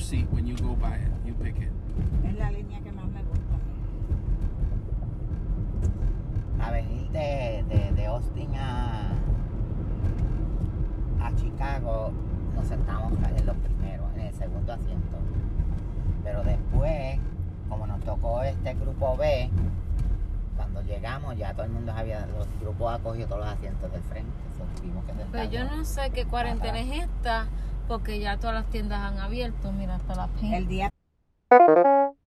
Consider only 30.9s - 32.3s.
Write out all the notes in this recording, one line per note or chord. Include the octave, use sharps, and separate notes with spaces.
B3
F4
D#3
F3
C#4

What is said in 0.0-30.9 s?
seat when you go by it. You pick it. Es la línea que más me gusta. A venir de, de, de Austin a, a Chicago, nos sentamos en los primeros, en el segundo asiento. Pero después, como nos tocó este grupo B, llegamos ya todo el mundo había, los grupos ha cogido todos los asientos del frente. so tuvimos que Pero Pues yo no sé qué cuarentena es esta, porque ya todas las tiendas han abierto, mira, hasta la Paint. El día